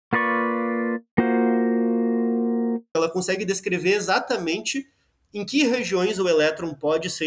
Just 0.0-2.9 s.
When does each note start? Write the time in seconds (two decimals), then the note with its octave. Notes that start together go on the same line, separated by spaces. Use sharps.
0.13 A#3 F4 B4 D5 C#6
1.18 A#3 F4 F#4 C5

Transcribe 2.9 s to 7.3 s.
ela consegue descrever exatamente em que regiões o elétron pode ser